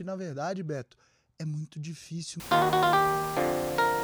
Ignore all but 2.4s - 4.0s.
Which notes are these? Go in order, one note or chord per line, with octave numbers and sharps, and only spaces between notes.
D#2 D#3 F4
F#4
F#4
F4
G4
F2 D3 F3
A#4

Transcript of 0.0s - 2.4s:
na verdade, Beto, é muito difícil